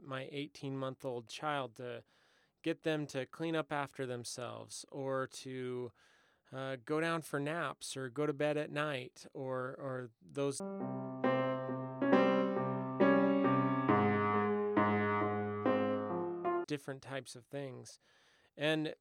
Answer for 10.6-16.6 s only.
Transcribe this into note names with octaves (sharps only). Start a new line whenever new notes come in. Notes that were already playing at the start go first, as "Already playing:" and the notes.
Already playing: G3
C3
C3 C4
C3
C#4
G3 C4
C3
G3 C#4
C3
G#2
G#3
G#2
G#2
G#2 C4
F3
F4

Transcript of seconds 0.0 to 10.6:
my 18 month old child to get them to clean up after themselves or to uh, go down for naps or go to bed at night or, or those